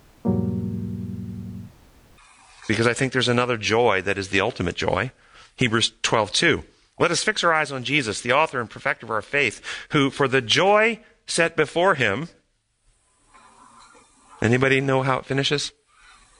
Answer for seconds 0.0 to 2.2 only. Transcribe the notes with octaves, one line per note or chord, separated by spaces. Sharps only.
E2 G#2 B2 F#3 G3 A#3